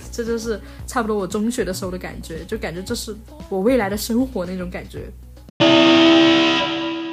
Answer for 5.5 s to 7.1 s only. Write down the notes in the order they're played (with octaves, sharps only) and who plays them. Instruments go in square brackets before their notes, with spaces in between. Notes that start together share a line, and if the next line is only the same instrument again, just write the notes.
[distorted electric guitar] E4 D5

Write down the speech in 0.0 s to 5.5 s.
这就是差不多我中学的时候的感觉，就感觉这是我未来的生活那种感觉。